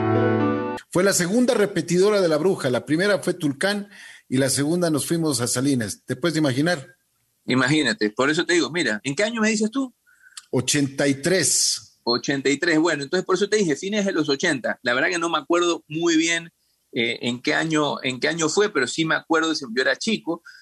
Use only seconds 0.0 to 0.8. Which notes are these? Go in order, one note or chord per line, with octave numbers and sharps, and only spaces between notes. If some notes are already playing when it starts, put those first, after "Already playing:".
Already playing: A2 F#4
B3
D4